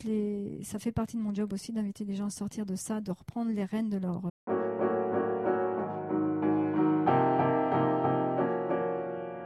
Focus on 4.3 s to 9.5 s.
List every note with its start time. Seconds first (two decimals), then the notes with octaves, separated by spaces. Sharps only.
4.47 A2 F#3 A#3 C#4 F#4
4.79 A2 F#3 A#3 C#4 F#4
5.12 A2 F#3 A#3 C#4 F#4
5.44 A2 F#3 A#3 C#4 F#4
5.78 G#2 D#3 F#3
6.09 G#2 D#3 F#3
6.42 G#2 D#3 F#3
6.74 G#2 D#3 F#3
7.06 C3 F3 A#3 D#4 G4
7.39 C3 F3 A#3 D#4 G4
7.72 C3 F3 A#3 D#4 G4
8.04 C3 F3 A#3 D#4 G4
8.37 F3 A#3 C#4 F#4
8.69 F3 A#3 C#4 F#4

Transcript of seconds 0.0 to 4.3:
les. Ça fait partie de mon job aussi d'inviter les gens à sortir de ça, de reprendre les rênes de leur